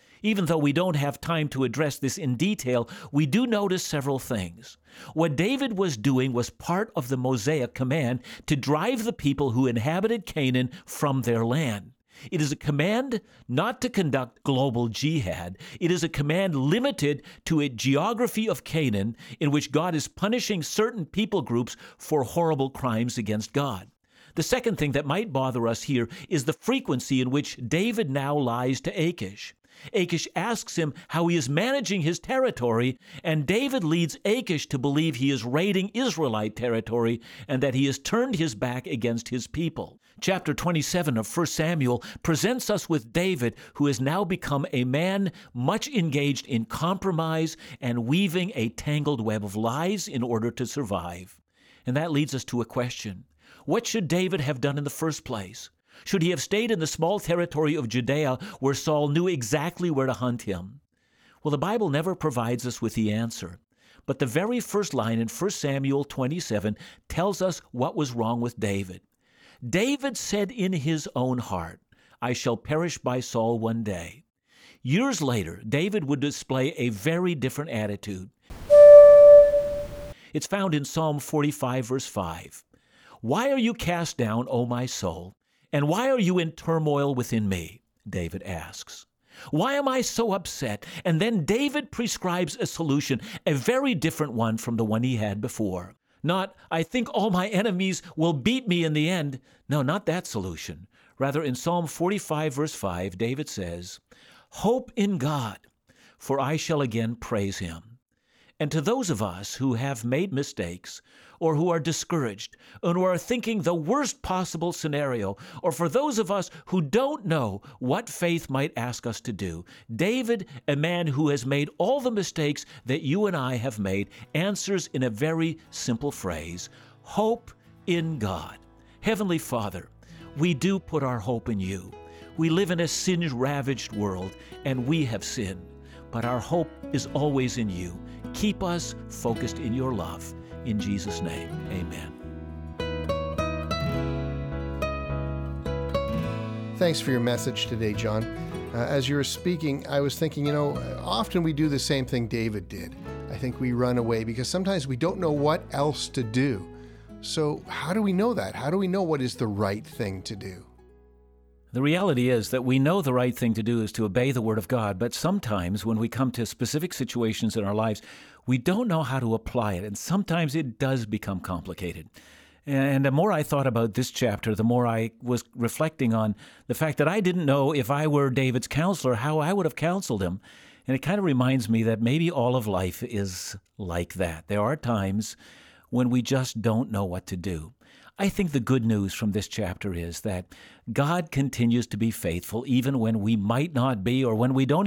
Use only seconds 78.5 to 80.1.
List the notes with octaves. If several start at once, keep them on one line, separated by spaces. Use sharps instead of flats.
D5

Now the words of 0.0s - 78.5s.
Even though we don't have time to address this in detail, we do notice several things. What David was doing was part of the Mosaic command to drive the people who inhabited Canaan from their land. It is a command not to conduct global jihad. It is a command limited to a geography of Canaan in which God is punishing certain people groups for horrible crimes against God. The second thing that might bother us here is the frequency in which David now lies to Achish. Achish asks him how he is managing his territory, and David leads Achish to believe he is raiding Israelite territory and that he has turned his back against his people. Chapter 27 of 1 Samuel presents us with David, who has now become a man much engaged in compromise and weaving a tangled web of lies in order to survive. And that leads us to a question What should David have done in the first place? Should he have stayed in the small territory of Judea where Saul knew exactly where to hunt him? Well, the Bible never provides us with the answer. But the very first line in 1 Samuel 27 tells us what was wrong with David. David said in his own heart, I shall perish by Saul one day. Years later, David would display a very different attitude.